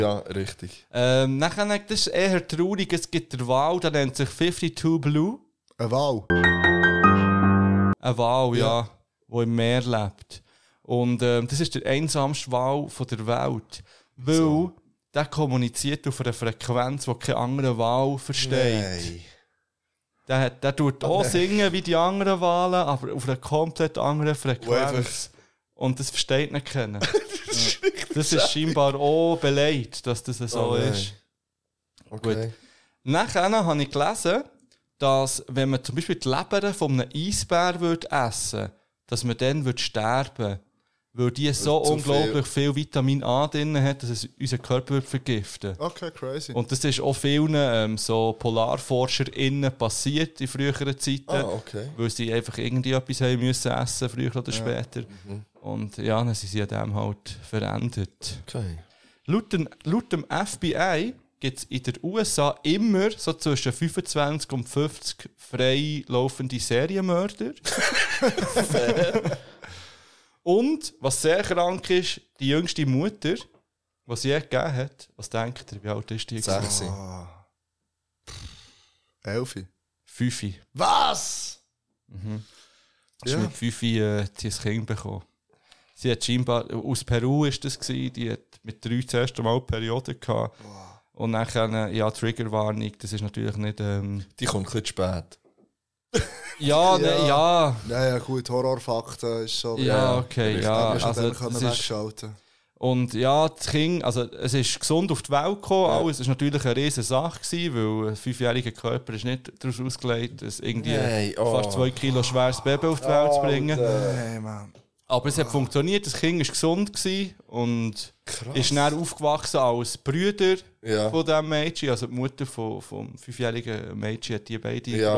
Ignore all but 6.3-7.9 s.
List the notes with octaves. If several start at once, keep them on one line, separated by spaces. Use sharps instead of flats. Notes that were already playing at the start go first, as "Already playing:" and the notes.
Already playing: F2 G6
A#6
F3 A#6
G6
G2 D#6
G2